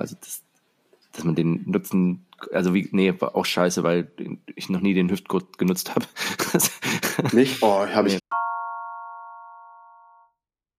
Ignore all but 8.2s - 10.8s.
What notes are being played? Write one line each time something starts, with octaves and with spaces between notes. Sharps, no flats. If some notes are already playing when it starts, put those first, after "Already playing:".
F5 A5 A#5 C#6 F6